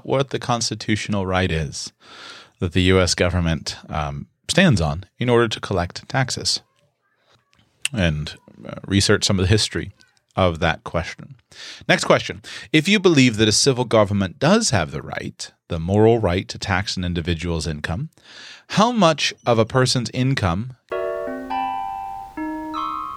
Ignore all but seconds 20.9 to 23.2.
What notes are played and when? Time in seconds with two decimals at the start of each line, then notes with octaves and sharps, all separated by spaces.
20.92 F#4 A#4 D5 E5
21.27 C4
21.50 G5 A5 B5
22.37 D#4
22.74 C6 C#6 D#6 E6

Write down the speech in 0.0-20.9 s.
what the constitutional right is that the U.S. government um, stands on in order to collect taxes and uh, research some of the history of that question. Next question. If you believe that a civil government does have the right, the moral right to tax an individual's income, how much of a person's income